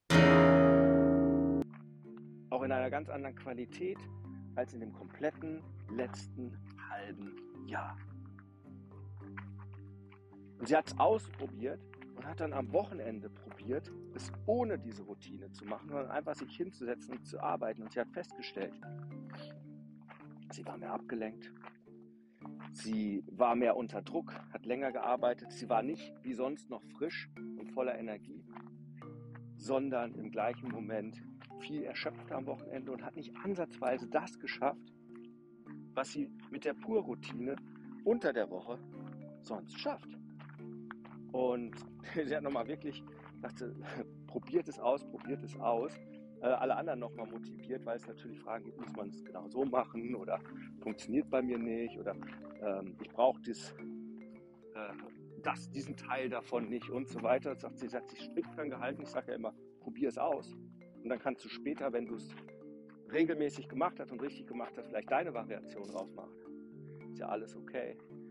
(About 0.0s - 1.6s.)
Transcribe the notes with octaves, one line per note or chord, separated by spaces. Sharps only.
E2 C#3 A#3 D#4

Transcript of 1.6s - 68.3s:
Auch in einer ganz anderen Qualität als in dem kompletten letzten halben Jahr. Und sie hat es ausprobiert und hat dann am Wochenende probiert, es ohne diese Routine zu machen, sondern einfach sich hinzusetzen und zu arbeiten. Und sie hat festgestellt, sie war mehr abgelenkt, Sie war mehr unter Druck, hat länger gearbeitet. Sie war nicht wie sonst noch frisch und voller Energie, sondern im gleichen Moment viel erschöpfter am Wochenende und hat nicht ansatzweise das geschafft, was sie mit der Purroutine unter der Woche sonst schafft. Und sie hat nochmal wirklich, dachte, probiert es aus, probiert es aus. Äh, alle anderen nochmal motiviert, weil es natürlich Fragen gibt, muss man es genau so machen oder funktioniert bei mir nicht oder ähm, ich brauche das, äh, das, diesen Teil davon nicht und so weiter. Sagt sie, sie hat sich strikt dran gehalten. Ich sage ja immer, probier es aus. Und dann kannst du später, wenn du es regelmäßig gemacht hast und richtig gemacht hast, vielleicht deine Variation rausmachen. Ist ja alles okay.